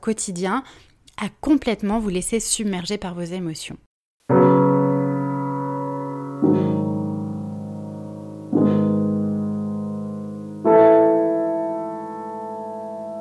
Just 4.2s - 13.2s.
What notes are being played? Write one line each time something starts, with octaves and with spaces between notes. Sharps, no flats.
C#3 F#3 B3
G#2 D#3 F#3
G#2 D#3 G#3 B3
E3 A3 E4 A4